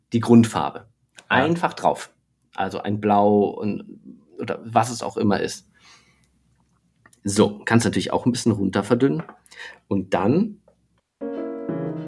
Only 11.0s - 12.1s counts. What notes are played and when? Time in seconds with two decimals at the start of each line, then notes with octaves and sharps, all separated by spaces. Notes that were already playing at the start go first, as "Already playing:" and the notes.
11.21 A#3 C#4
11.37 C#4 E4
11.69 C#3 E3
11.84 D#3